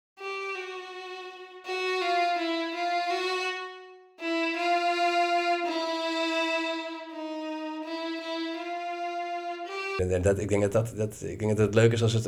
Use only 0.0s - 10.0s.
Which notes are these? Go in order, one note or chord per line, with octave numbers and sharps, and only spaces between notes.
G4
F#4
F#4
F4
E4
F4
F#4
E4
F4
E4
D#4
E4
E4
F4
G4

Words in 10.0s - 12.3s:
En dat, ik denk dat, dat, dat, ik denk dat het leuk is als het,